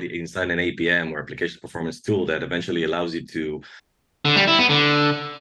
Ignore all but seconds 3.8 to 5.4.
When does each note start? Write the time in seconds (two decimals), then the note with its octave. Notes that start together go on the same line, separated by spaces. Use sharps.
4.25 D3
4.36 G3
4.47 E4
4.59 B3
4.70 D3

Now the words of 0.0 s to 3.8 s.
inside an APM or application performance tool that eventually allows you to